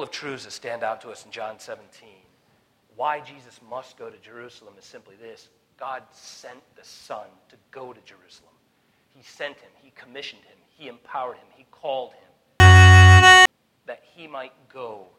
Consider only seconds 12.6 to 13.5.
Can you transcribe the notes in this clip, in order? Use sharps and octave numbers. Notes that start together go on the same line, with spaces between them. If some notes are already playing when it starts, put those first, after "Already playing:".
Already playing: F#2 F#4
F#4